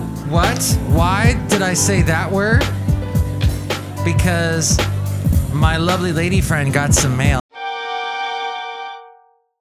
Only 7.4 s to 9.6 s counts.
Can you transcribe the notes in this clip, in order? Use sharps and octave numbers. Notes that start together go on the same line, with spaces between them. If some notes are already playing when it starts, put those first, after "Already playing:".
A#4 F#5 G5 D6